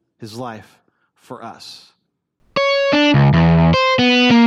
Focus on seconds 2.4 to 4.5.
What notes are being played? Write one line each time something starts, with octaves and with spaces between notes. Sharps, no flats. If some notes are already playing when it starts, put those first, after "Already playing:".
C#5
D4
C#2
E2
C5
B3
A#3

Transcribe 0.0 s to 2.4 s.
his life for us